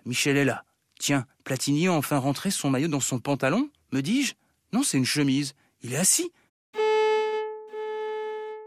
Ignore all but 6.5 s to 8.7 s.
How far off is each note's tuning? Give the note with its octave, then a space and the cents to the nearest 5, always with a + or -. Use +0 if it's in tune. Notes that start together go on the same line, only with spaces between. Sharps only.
A4 -30
A4 -35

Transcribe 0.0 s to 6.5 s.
Michel est là. Tiens, Platini a enfin rentré son maillot dans son pantalon, me dis-je Non, c'est une chemise. Il est assis.